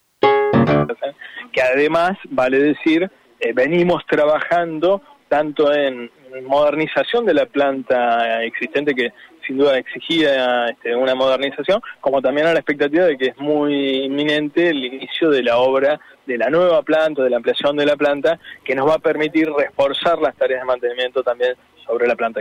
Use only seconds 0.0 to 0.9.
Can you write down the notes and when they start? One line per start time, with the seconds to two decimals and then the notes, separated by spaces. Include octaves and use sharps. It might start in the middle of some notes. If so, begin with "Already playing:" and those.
0.23 G#4 C#5
0.53 G2 A#2 C#3
0.67 D2 D3 D5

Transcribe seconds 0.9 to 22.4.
hacen, que además, vale decir, eh, venimos trabajando tanto en modernización de la planta existente que sin duda exigía este, una modernización, como también a la expectativa de que es muy inminente el inicio de la obra de la nueva planta, de la ampliación de la planta, que nos va a permitir reforzar las tareas de mantenimiento también sobre la planta